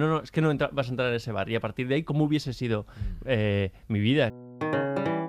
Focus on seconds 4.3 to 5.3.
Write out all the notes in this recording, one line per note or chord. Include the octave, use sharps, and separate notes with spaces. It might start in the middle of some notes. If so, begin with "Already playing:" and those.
Already playing: B2
D#3
C#3
G3
E3